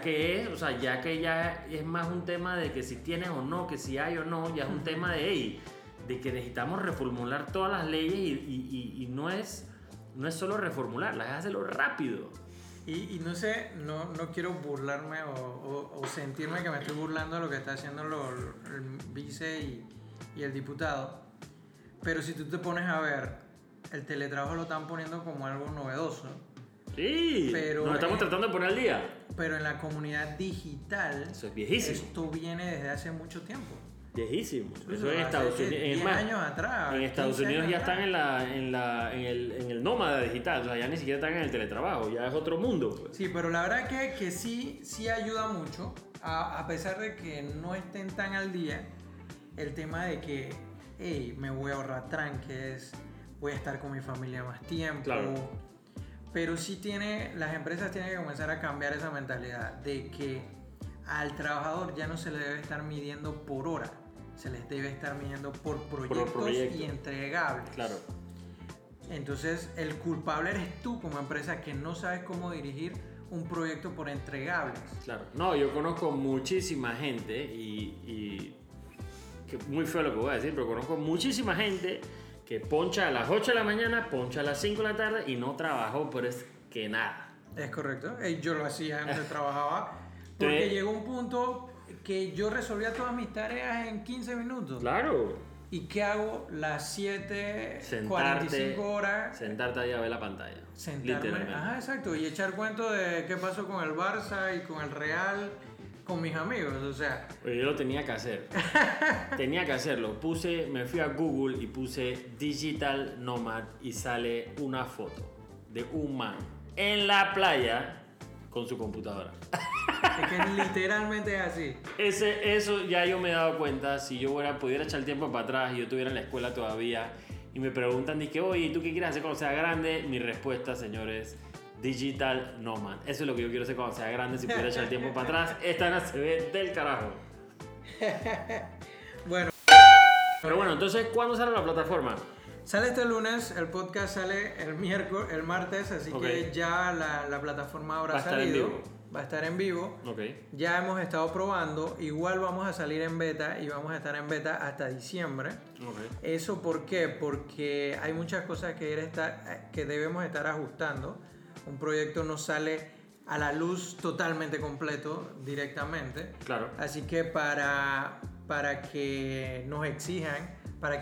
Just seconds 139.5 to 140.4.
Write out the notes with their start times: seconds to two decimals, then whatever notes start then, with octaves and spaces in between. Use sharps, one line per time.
139.68 F#5 G5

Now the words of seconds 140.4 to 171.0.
Pero bueno, entonces, ¿cuándo sale la plataforma? Sale este lunes, el podcast sale el miércoles, el martes, así que ya la, la plataforma habrá Va a estar en salido. vivo. Va a estar en vivo. Ok. Ya hemos estado probando, igual vamos a salir en beta y vamos a estar en beta hasta diciembre. Ok. ¿Eso por qué? Porque hay muchas cosas que, estar- que debemos estar ajustando. Un proyecto no sale a la luz totalmente completo directamente. Claro. Así que para, para que nos exijan, para